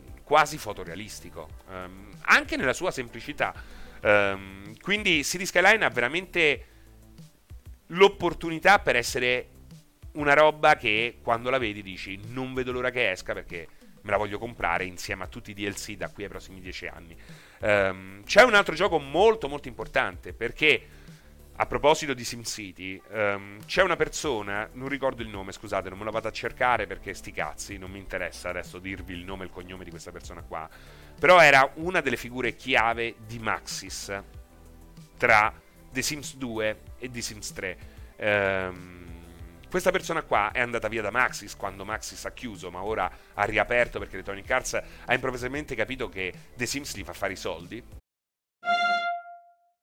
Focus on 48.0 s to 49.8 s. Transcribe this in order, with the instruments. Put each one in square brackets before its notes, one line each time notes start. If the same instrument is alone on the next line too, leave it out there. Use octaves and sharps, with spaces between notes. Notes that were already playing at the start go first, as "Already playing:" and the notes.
[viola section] F5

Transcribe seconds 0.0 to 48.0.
quasi fotorealistico, um, anche nella sua semplicità. Um, quindi City Skyline ha veramente l'opportunità per essere una roba che quando la vedi dici non vedo l'ora che esca perché me la voglio comprare insieme a tutti i DLC da qui ai prossimi dieci anni. Um, c'è un altro gioco molto molto importante perché a proposito di SimCity, um, c'è una persona, non ricordo il nome, scusate, non me lo vado a cercare perché sti cazzi, non mi interessa adesso dirvi il nome e il cognome di questa persona qua. Però era una delle figure chiave di Maxis tra The Sims 2 e The Sims 3. Um, questa persona qua è andata via da Maxis quando Maxis ha chiuso, ma ora ha riaperto perché Electronic Arts ha improvvisamente capito che The Sims gli fa fare i soldi